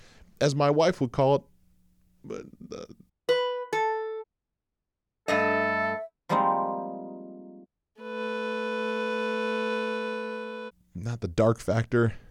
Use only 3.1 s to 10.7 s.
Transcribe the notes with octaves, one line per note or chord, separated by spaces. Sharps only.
B4
A4
G2 A3 A4 D#5 E5
F3 G3 G#3 A#3 C4 D#4
A3 B4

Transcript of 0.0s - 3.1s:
as my wife would call it, but the,